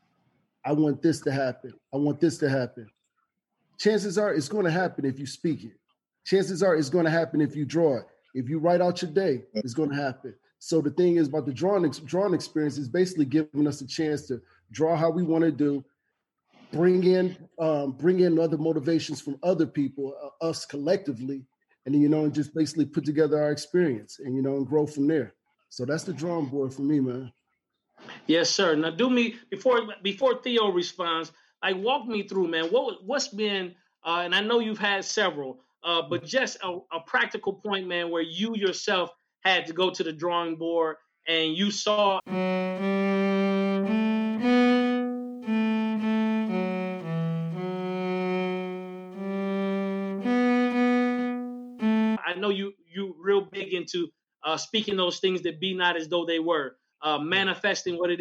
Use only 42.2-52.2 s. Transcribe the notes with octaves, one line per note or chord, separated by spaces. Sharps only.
F#3
G3
A3
B3
A3
A3
F#3
E3
F#3
G3
B3
B3
A3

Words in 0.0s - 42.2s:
I want this to happen. I want this to happen. Chances are it's going to happen if you speak it. Chances are it's going to happen if you draw it. If you write out your day, it's going to happen. So the thing is about the drawing drawing experience is basically giving us a chance to draw how we want to do, bring in um, bring in other motivations from other people, uh, us collectively, and you know, and just basically put together our experience and you know, and grow from there. So that's the drawing board for me, man. Yes, sir. Now, do me before before Theo responds. Like, walk me through, man. What what's been, uh, and I know you've had several, uh, but just a, a practical point, man, where you yourself had to go to the drawing board and you saw.